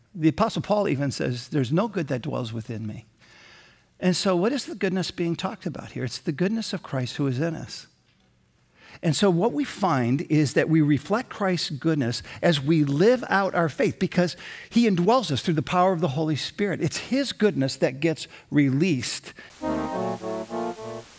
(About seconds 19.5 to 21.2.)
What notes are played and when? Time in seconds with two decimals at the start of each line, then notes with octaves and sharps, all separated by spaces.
19.62 D#2 D#3 A3 C4 D#4
19.91 A#2 F#3 A3
20.19 A2 F#3 A3
20.47 A#2 F3 A3
20.76 A#2 A3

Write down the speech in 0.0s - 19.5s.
The Apostle Paul even says, There's no good that dwells within me. And so, what is the goodness being talked about here? It's the goodness of Christ who is in us. And so, what we find is that we reflect Christ's goodness as we live out our faith because He indwells us through the power of the Holy Spirit. It's His goodness that gets released